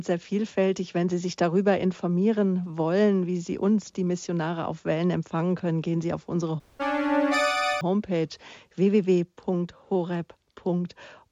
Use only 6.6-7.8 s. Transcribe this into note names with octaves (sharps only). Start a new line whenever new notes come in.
C#4 D4
D5 F#5 D#6 A6 D7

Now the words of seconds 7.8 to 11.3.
Homepage www.horeb.org.